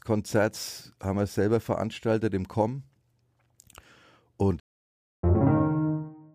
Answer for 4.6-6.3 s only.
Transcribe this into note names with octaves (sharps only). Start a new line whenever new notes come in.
F2
F#2
A2
C#3
D#3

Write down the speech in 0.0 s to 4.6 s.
Konzert haben wir selber veranstaltet im Com. Und